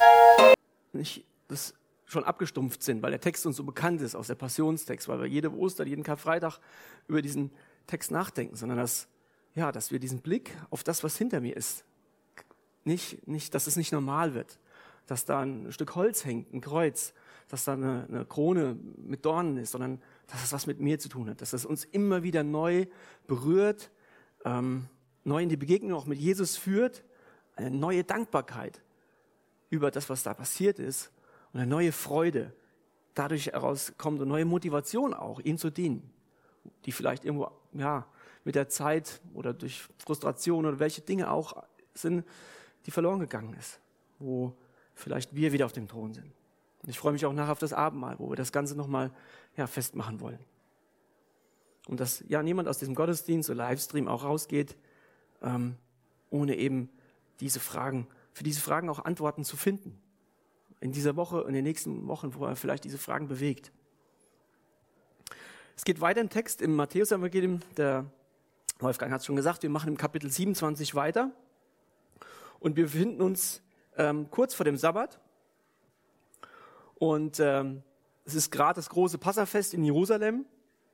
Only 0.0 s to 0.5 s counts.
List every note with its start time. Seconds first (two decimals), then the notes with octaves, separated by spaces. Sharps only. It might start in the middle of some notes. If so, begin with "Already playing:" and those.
Already playing: A#4 F5 G#5
0.38 C5 D#5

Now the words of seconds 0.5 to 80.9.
nicht das schon abgestumpft sind, weil der Text uns so bekannt ist aus der Passionstext, weil wir jede Ostern, jeden Karfreitag über diesen Text nachdenken, sondern dass, ja, dass wir diesen Blick auf das, was hinter mir ist, nicht, nicht, dass es nicht normal wird, dass da ein Stück Holz hängt, ein Kreuz, dass da eine, eine Krone mit Dornen ist, sondern dass es was mit mir zu tun hat, dass es uns immer wieder neu berührt, ähm, neu in die Begegnung auch mit Jesus führt, eine neue Dankbarkeit über das, was da passiert ist und eine neue Freude dadurch herauskommt und neue Motivation auch, ihm zu dienen, die vielleicht irgendwo, ja, mit der Zeit oder durch Frustration oder welche Dinge auch sind, die verloren gegangen ist. wo vielleicht wir wieder auf dem Thron sind. Und ich freue mich auch nachher auf das Abendmahl, wo wir das Ganze nochmal ja, festmachen wollen. Und dass ja niemand aus diesem Gottesdienst oder Livestream auch rausgeht, ähm, ohne eben diese Fragen, für diese Fragen auch Antworten zu finden. In dieser Woche, in den nächsten Wochen, wo er vielleicht diese Fragen bewegt. Es geht weiter im Text im Matthäus-Evangelium. Der Wolfgang hat es schon gesagt, wir machen im Kapitel 27 weiter. Und wir befinden uns ähm, kurz vor dem Sabbat. Und ähm, es ist gerade das große Passafest in Jerusalem.